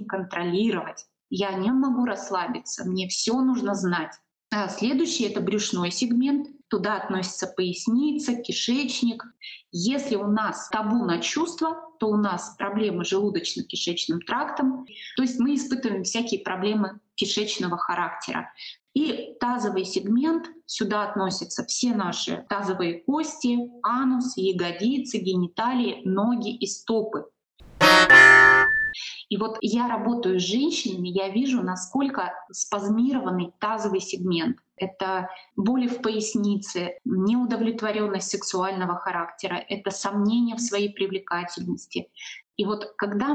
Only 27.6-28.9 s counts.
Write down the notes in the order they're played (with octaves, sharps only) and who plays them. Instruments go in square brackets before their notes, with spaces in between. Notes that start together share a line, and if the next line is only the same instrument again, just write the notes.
[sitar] F3 F#3 D#4
[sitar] C3 F4 [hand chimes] A6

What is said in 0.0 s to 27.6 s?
контролировать. Я не могу расслабиться, мне все нужно знать. А следующий— это брюшной сегмент. Туда относится поясница, кишечник. Если у нас табу на чувства, то у нас проблемы с желудочно-кишечным трактом. То есть мы испытываем всякие проблемы кишечного характера. И тазовый сегмент, сюда относятся все наши тазовые кости, анус, ягодицы, гениталии, ноги и стопы.